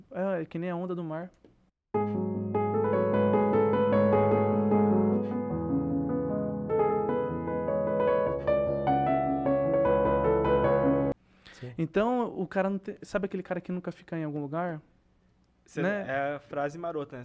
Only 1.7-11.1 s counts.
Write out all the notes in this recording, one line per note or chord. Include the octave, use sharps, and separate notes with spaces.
G#2 G#4
F#3
G#2
G#2 G#4
A3 A4
B4
F#3 C#5
G#2 B4
G#2 G#4
G#2 A4
A3 B4
G#2 C#5
G#2 G#4
A3 G#4
G#2
G#2 G#4
F#3
B3
B3
E2
C#3
C#3
B3
G#3
G#3
G#3 A4
G#4
G#3 A4
B3 B4
E2
G#3 B4
G#3 C#5
G#3 B4
B4
G#3 C#5
C#2 C#5
C#2 D5
C#2
C#3 F#5
C#3 E5
C#3
C#3 C#5
E3
C#5
C#2 B4
C#2 B4
E3 A4
C#2 B4
C#2 C#5
C#3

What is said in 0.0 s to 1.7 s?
É, que nem a onda do mar.